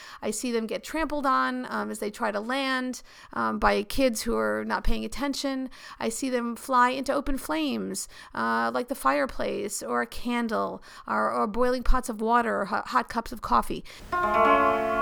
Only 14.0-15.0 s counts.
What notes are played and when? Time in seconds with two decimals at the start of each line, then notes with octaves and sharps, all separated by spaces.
14.12 F4
14.23 G#3
14.34 A3
14.45 C#4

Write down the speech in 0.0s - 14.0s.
I see them get trampled on um, as they try to land um, by kids who are not paying attention. I see them fly into open flames, uh, like the fireplace or a candle or, or boiling pots of water or hot, hot cups of coffee.